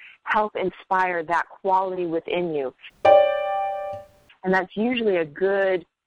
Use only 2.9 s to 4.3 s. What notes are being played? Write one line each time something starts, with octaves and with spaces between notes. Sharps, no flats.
C#5 D5 G5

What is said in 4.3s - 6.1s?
And that's usually a good